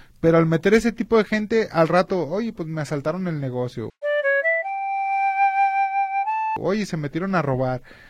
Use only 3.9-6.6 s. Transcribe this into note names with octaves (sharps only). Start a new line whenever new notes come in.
D5
C#5
E5
G5
A5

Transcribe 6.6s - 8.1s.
oye, se metieron a robar.